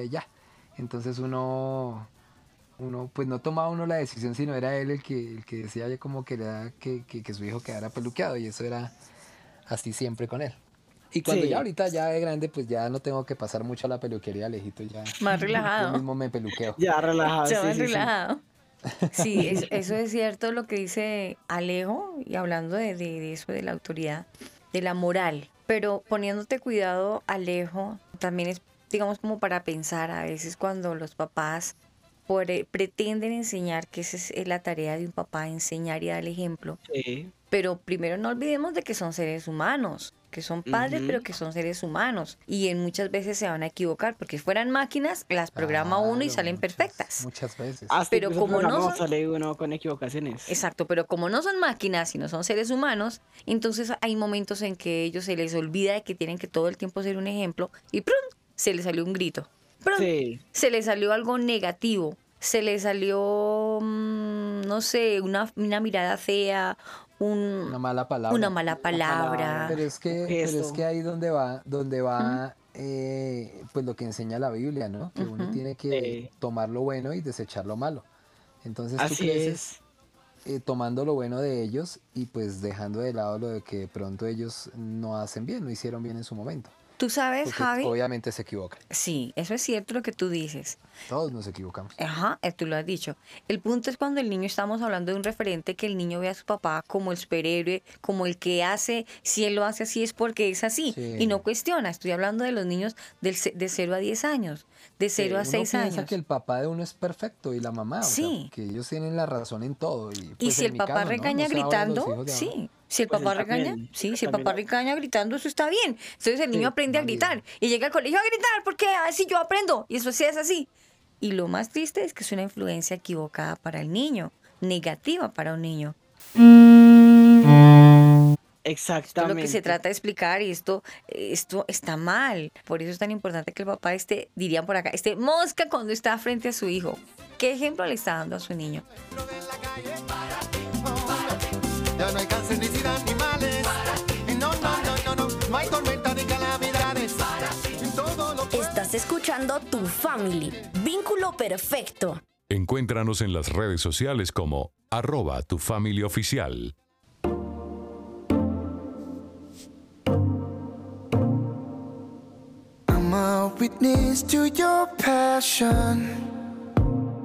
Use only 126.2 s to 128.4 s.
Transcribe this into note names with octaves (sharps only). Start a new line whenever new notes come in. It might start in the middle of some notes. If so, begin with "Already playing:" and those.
A#3
D3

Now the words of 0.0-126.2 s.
y ya. Entonces uno, uno, pues no tomaba uno la decisión, sino era él el que, el que decía como que, era que, que, que su hijo quedara peluqueado y eso era así siempre con él. Y cuando Sí. ya ahorita ya de grande, pues ya no tengo que pasar mucho a la peluquería, lejito ya. Más relajado. Yo mismo me peluqueo. Ya relajado. Sí, va sí, sí. relajado. Sí, es- eso es cierto lo que dice Alejo, y hablando de, de- de eso, de la autoridad, de la moral. Pero poniéndote cuidado, Alejo, también es, digamos, como para pensar a veces cuando los papás por- eh, pretenden enseñar, que esa es la tarea de un papá, enseñar y dar el ejemplo. Sí. Pero primero no olvidemos de que son seres humanos, que son padres, pero que son seres humanos. Y en muchas veces se van a equivocar, porque si fueran máquinas, las programa uno y salen muchas- perfectas. Muchas veces. Hasta Pero incluso como no son- sale uno con equivocaciones. Exacto, pero como no son máquinas, sino son seres humanos, entonces hay momentos en que ellos se les olvida de que tienen que todo el tiempo ser un ejemplo y ¡prum! se les salió un grito. ¡Prum! Sí. Se les salió algo negativo. Se les salió, mm, no sé, una, una mirada fea, un, Una mala palabra. una mala palabra. Pero es que, pero es que ahí donde va, donde va, eh, pues lo que enseña la Biblia, ¿no? Que uno tiene que tomar lo bueno y desechar lo malo. Entonces tú Así creces es. eh, tomando lo bueno de ellos y pues dejando de lado lo de que de pronto ellos no hacen bien, no hicieron bien en su momento. ¿Tú sabes, Porque Javi? obviamente se equivocan. Sí, eso es cierto lo que tú dices. Todos nos equivocamos. Ajá, eh, tú lo has dicho. El punto es cuando el niño estamos hablando de un referente que el niño ve a su papá como el superhéroe, como el que hace, si él lo hace así es porque es así Sí. y no cuestiona. Estoy hablando de los niños del de 0 a 10 años, de 0 a Uno 6 piensa años. que el papá de uno es perfecto y la mamá, o sea, Sí. que ellos tienen la razón en todo. Y, Y pues, si en el papá regaña No gritando, sí. Si el Pues papá regaña, sí, si el papá regaña gritando, eso está bien. Entonces el niño Sí, aprende a gritar y llega al colegio a gritar porque así yo aprendo. Y eso sí es así. Y lo más triste es que es una influencia equivocada para el niño, negativa para un niño.